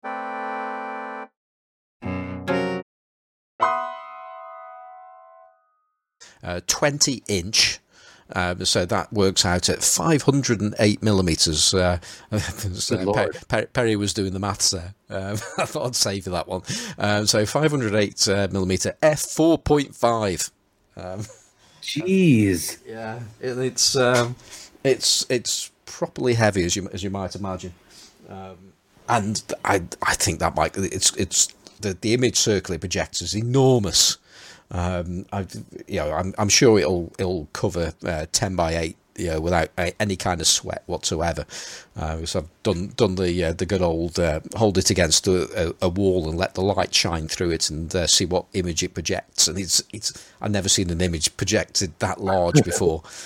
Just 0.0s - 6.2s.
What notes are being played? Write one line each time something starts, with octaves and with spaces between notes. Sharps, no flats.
A3 C4 A4 B4 D5 G5
F#2 B2
C3 F3 F#3 C#4 A#4
E5 F#5 B5 C6 D#6 F#6